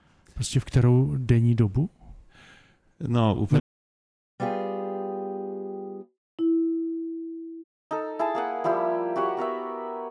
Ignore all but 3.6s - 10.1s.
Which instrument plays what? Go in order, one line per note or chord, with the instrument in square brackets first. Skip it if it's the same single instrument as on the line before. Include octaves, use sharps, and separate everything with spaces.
[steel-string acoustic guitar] G3 B3 F4 G4 G#4
[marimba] E4
[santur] D#4 A4
E4 G#4 G#5 A5
A#3 G#4 F#5
F3 G3 E4 G4
F#4 G4 C#5 F#5
B3 A#4 B4 E5